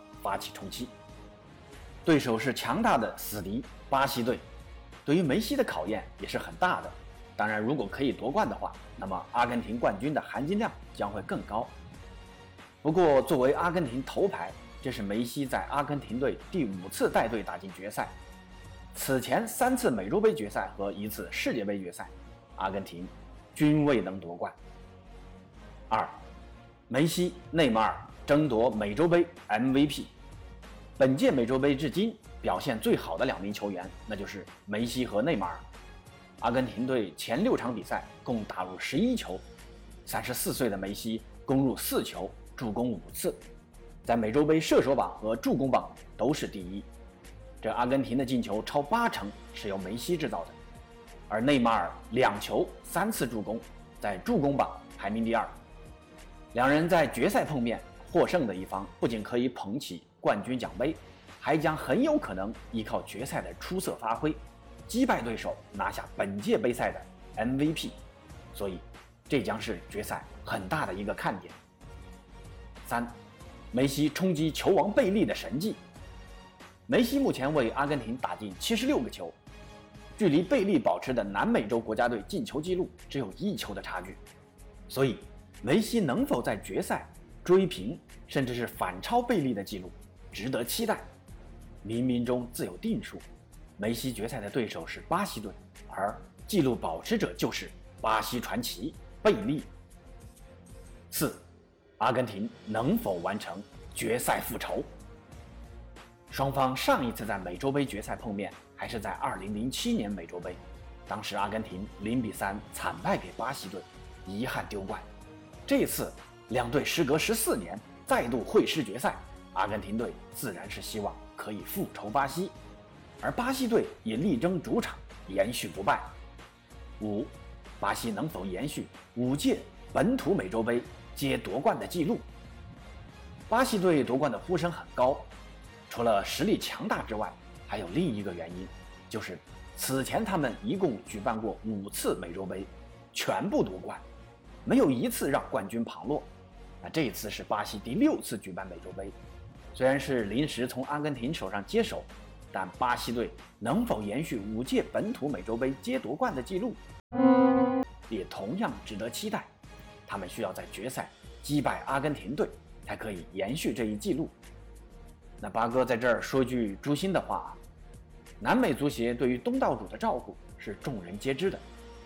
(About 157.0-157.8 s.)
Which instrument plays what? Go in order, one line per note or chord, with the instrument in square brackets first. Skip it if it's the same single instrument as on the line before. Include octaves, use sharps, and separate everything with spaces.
[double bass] B3 C4